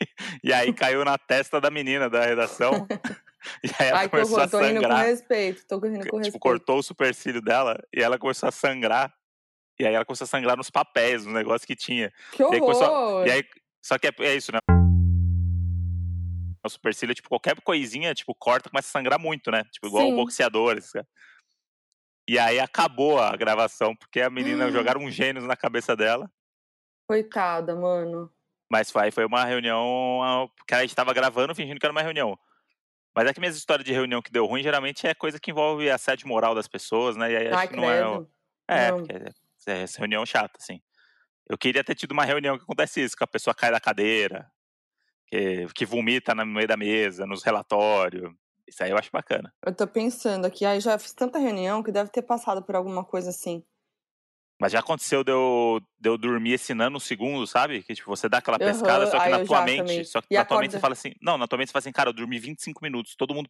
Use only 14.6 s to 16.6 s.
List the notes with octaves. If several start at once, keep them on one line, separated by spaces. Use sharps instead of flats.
F2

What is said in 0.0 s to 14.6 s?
e aí caiu na testa da menina da redação. e aí ela Ai, começou horror. a Tô rindo com sangrar. respeito. Tô rindo com Tipo, respeito. cortou o supercílio dela e ela começou a sangrar. E aí ela começou a sangrar nos papéis, no negócio que tinha. Que aí começou- horror. E aí, só que é, é isso, né?